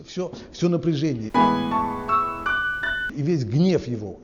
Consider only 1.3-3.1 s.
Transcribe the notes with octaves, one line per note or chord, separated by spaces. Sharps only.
A2 E3 G#3 B3 G#5 B5
A5 C#6
C#6 E6
D6 F#6
F#6 A6